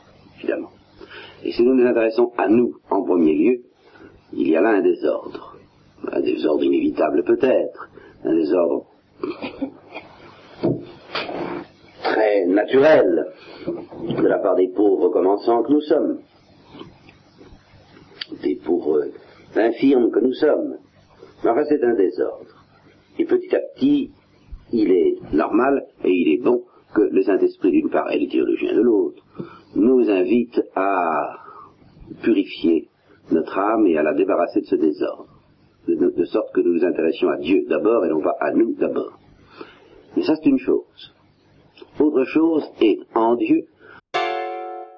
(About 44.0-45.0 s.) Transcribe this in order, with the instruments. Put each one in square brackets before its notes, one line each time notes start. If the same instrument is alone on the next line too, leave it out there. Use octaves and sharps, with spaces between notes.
[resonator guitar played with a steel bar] F4 G4 A4 C#5 F5 F#5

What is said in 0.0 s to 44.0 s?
évidemment. Et si nous nous intéressons à nous en premier lieu, il y a là un désordre. Un désordre inévitable peut-être, un désordre très naturel de la part des pauvres commençants que nous sommes, des pauvres infirmes que nous sommes. Mais enfin, c'est un désordre. Et petit à petit, il est normal et il est bon que le Saint-Esprit d'une part et les théologiens de l'autre nous invitent à purifier notre âme et à la débarrasser de ce désordre, de, de sorte que nous nous intéressions à Dieu d'abord et non pas à nous d'abord. Mais ça c'est une chose. Autre chose est en Dieu